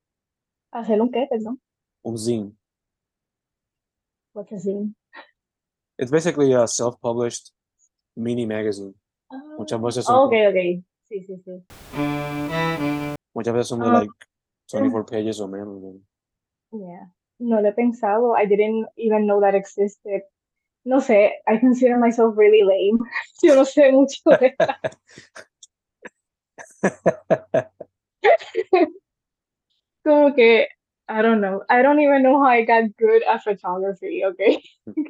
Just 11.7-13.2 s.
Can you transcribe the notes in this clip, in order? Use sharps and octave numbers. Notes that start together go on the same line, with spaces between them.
D3 D4
E3 E4
D3 D4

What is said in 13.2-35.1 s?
muchas veces son de Ah, like 24 pages o menos. ¿no? yeah. No lo he pensado. I didn't even know that existed. No sé, I consider myself really lame. Yo no sé mucho de como que I don't know. I don't even know how I got good at photography, okay?